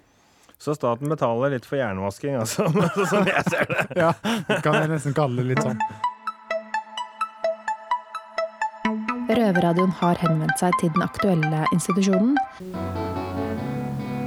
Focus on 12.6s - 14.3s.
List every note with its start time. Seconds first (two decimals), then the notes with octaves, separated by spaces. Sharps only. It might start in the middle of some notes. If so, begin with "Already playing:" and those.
Already playing: F#3
12.74 F#2 B3 E4
12.95 E4 A4
13.15 F#2 C#4 F#4
13.37 A3 C#4
13.58 C#2 B3
13.99 C#2 B3